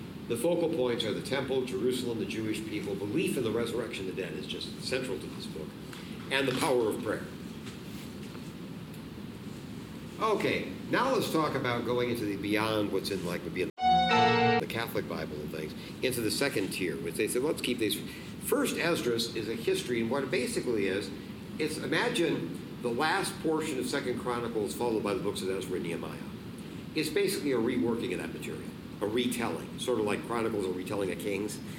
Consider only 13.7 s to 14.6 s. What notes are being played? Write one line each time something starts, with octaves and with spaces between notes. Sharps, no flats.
D#2 F3 F#5
B1 A#2 C#3 A#3 A4 E6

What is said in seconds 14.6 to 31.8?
the Catholic Bible and things, into the second tier, which they said, let's keep these. First Esdras is a history, and what it basically is, it's imagine the last portion of Second Chronicles followed by the books of Ezra and Nehemiah. It's basically a reworking of that material a retelling, sort of like Chronicles, a retelling of Kings.